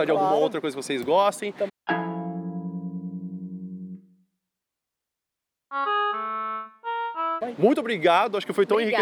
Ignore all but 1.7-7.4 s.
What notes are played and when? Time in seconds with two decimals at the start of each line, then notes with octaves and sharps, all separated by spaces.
1.89 F#2 F3 E4 A4 F5 G#5
5.72 C#4
5.86 G#4
6.13 A3
6.85 A#4
7.16 E4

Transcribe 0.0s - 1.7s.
de alguma Claro. outra coisa que vocês gostem.